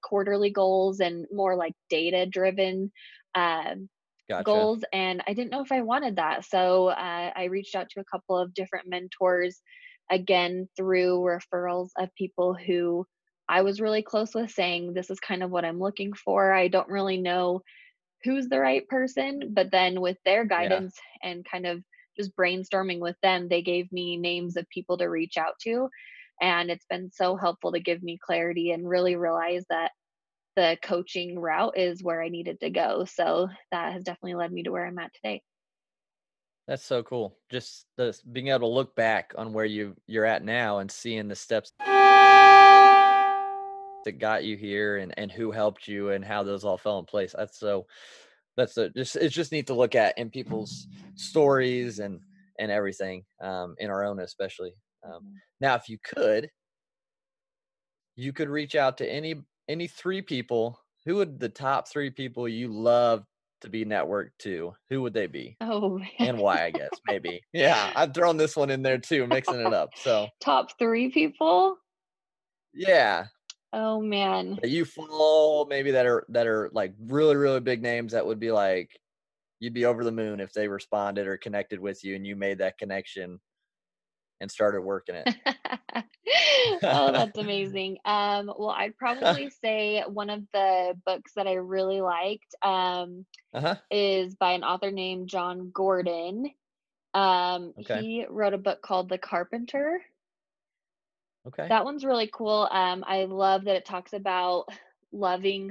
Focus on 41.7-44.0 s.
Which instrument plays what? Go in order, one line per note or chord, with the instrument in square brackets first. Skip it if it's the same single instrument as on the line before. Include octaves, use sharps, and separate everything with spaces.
[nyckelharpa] G4 G#5